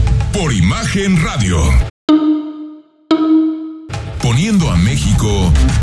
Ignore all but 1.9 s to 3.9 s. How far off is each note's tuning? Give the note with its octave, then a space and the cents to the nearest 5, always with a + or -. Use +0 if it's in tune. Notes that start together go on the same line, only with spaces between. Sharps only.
D#4 -35
D#4 +30